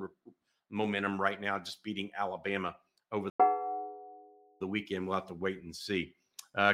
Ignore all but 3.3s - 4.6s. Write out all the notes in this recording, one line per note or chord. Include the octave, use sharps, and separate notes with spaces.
D#4 G#4 B4 F#5 A#5